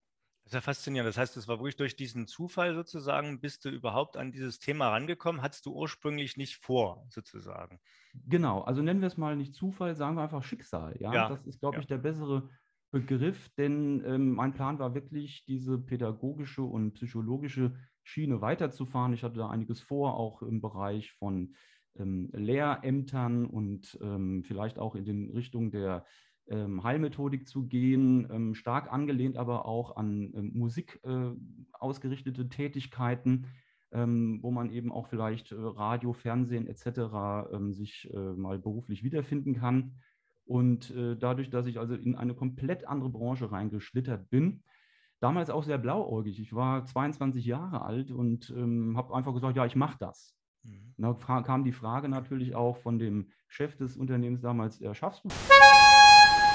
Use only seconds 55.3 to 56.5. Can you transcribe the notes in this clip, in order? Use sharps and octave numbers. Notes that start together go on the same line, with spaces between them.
C#5
G#5
G#5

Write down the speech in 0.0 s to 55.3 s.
Das ist ja faszinierend. Das heißt, es war wirklich durch diesen Zufall sozusagen, bist du überhaupt an dieses Thema rangekommen? Hattest du ursprünglich nicht vor, sozusagen? Genau, also nennen wir es mal nicht Zufall, sagen wir einfach Schicksal. Ja, ja. das ist, glaube ja. ich, der bessere Begriff, denn ähm, mein Plan war wirklich, diese pädagogische und psychologische Schiene weiterzufahren. Ich hatte da einiges vor, auch im Bereich von ähm, Lehrämtern und ähm, vielleicht auch in den Richtungen der ähm, Heilmethodik zu gehen, ähm, stark angelehnt aber auch an ähm, Musik äh, ausgerichtete Tätigkeiten, wo man eben auch vielleicht äh, Radio, Fernsehen etc. sich äh, mal beruflich wiederfinden kann. Und äh, dadurch, dass ich also in eine komplett andere Branche reingeschlittert bin, damals auch sehr blauäugig. Ich war 22 Jahre alt und ähm, habe einfach gesagt, ja, ich mache das. Mhm. Da kam die Frage natürlich auch von dem Chef des Unternehmens damals, ja, schaffst du